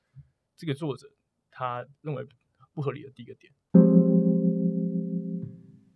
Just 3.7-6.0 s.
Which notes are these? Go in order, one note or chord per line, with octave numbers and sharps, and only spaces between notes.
F3 F#3 G#3 C4 G4 C5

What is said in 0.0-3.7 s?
这个作者他认为不合理的第一个点。